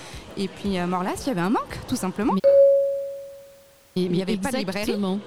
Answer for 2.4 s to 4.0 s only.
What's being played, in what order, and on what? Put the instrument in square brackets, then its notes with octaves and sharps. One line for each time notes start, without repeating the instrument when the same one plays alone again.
[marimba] C#5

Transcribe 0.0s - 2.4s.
Et puis euh, Morlas, il y avait un manque tout simplement.